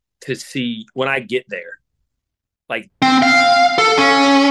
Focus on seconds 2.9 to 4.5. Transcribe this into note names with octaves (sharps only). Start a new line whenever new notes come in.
C4
F5
A4
C#4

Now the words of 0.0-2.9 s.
to see when I get there. Like